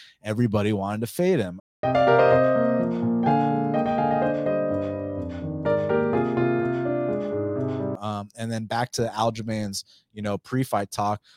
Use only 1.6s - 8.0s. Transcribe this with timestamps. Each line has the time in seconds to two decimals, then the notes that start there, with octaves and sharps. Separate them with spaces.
1.83 C3 D#5 G5
1.95 D5 F5
2.07 C3 G4 A#4
2.19 C5 D#5
2.30 C3 C5 D#5
2.56 A#3
2.79 F3
3.02 A#2
3.23 G5
3.26 D3 F5 G#5
3.50 G#3
3.74 A#3 D#5 G5
3.86 D#5 G5
3.98 D3 F5 G#5
4.10 D#5 G5
4.22 D4 C5 D#5
4.46 G3 C5 D#5
4.70 G2
4.94 D4
5.17 F2
5.42 D#3
5.65 G#2 A#4 D5
5.89 A#3 G4 A#4
6.13 C3 F4 G#4
6.37 C3 F4
6.60 C3
6.85 D4
7.08 G#3
7.32 G#2
7.56 C3
7.80 G3